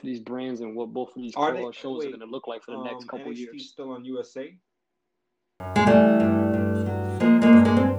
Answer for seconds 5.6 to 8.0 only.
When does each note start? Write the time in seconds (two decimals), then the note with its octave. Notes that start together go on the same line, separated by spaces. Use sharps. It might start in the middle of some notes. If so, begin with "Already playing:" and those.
Already playing: F#2
5.76 G#3
5.86 E3 G3 A3
6.20 G2
6.54 G2
6.86 F#3
7.20 F3 G#3 A#3
7.42 G#3 A#3
7.53 G2
7.65 G#3 A#3
7.77 C4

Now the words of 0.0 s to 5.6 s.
of these brands and what both of these Are they- shows wait, are going to look like for the next Um, couple NXT years. still on USA